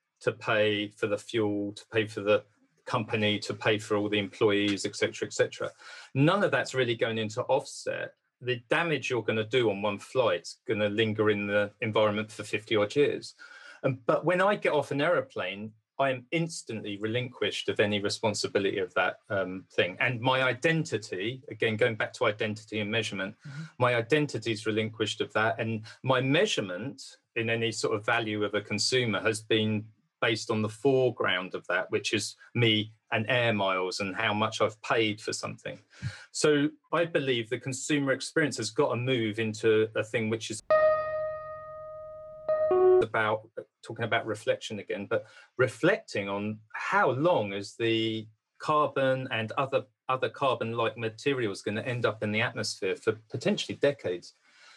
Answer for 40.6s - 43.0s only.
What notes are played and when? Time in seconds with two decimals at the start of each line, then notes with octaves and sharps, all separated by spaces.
40.70 D#5
42.49 D#5
42.71 F#4